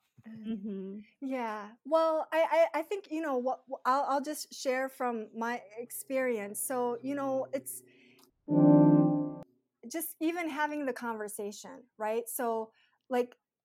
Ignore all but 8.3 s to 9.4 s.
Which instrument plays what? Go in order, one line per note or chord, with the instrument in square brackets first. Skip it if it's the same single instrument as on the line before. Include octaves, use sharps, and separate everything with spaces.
[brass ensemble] D#3 F3 G#3 C4 D4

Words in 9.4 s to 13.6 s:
just even having the conversation, right? So, like,